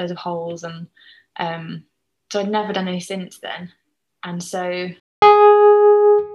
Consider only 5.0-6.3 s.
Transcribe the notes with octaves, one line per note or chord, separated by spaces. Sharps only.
G#4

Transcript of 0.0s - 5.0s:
loads of holes, and um, so I'd never done any since then. And so